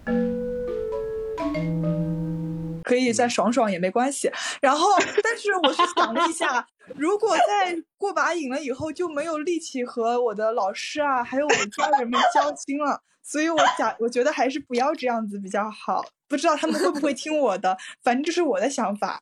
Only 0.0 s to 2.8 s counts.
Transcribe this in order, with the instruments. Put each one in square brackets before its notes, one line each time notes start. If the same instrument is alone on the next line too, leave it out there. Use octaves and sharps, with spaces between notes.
[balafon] F#3 A#3 [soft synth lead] B4
[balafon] F4 [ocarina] A4
[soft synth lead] C#5 [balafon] B5
[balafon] D4 E5 B5 [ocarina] D#4
[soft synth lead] E3 [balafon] D#5
[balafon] F3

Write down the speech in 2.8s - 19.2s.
可以再爽爽也没关系。然后，但是我是想了一下，如果在过把瘾了以后就没有力气和我的老师啊，还有我的家人们交心了，所以我想，我觉得还是不要这样子比较好。不知道他们会不会听我的，反正这是我的想法。